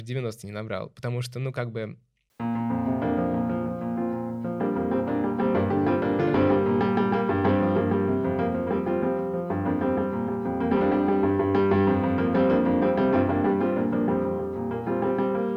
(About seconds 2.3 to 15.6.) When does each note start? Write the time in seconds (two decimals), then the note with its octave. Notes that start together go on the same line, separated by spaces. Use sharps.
2.40 A#2
2.55 A#2
2.70 F2
2.86 C3
3.02 F2 A#3 D4
3.18 F3
3.33 A#2
3.49 F3
3.66 F3
3.81 A#2
3.96 A#2 C4 F4
4.12 A#2
4.29 A#2
4.44 F3
4.60 G3 A#3 D4
4.76 F2 A#3
4.91 A#2 G3 C4
5.07 A#2 A#3 D4
5.24 G3
5.38 A#2 G3 C4
5.55 G2 A#3 D4
5.70 D3 D4 G4
5.86 G3 C4 F4
6.02 A#2 A#3 D4
6.19 D3 F4
6.27 D4
6.34 G2 G3 C4
6.49 G3 A#3
6.66 A#2
6.81 G3
6.97 G3
7.12 G3 A#3
7.29 G2
7.44 G2 G3 C4
7.61 F3
7.76 G2 A#3
7.91 G3
8.08 C3
8.24 F2
8.39 F3 A#3
8.54 F3
8.67 A#3
8.71 G3 C4
8.86 G3 C4 F4
9.02 F3 G3 C4
9.19 F3
9.33 F3
9.50 G2
9.65 F2 A#3 D4
9.81 G3 C4
9.97 G3
10.12 A#2
10.28 G3
10.45 F2
10.60 F2 A#3
10.71 G3 C4
10.76 F2 A#3 D4
10.91 G3 D4 G4
11.08 G3
11.23 G2
11.39 G2
11.55 G3
11.71 G2
11.87 F2
12.03 F2
12.18 F3 A#3
12.34 F3 G3 C4
12.50 F2 A#3 D4
12.65 F2 A#3 D4
12.81 F2 G3 C4
12.97 C3 G3 C4
13.13 G2 C4 F4
13.29 G2 A#3 D4
13.44 G3 D4 G4
13.60 G3 C4 F4
13.76 A#2 A#3 D4
13.92 F3 A#3 D4
14.08 F2 G3 C4
14.24 F2
14.39 G3
14.56 A#2
14.71 A#2 A#3
14.87 G3 C4 F4
15.02 G3 C4 F4
15.18 G3 C4
15.34 A#3